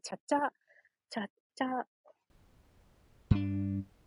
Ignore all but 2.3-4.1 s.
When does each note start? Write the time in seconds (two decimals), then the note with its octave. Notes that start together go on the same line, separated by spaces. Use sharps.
3.31 G2 D4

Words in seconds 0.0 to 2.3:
ちゃっちゃ、ちゃっちゃ、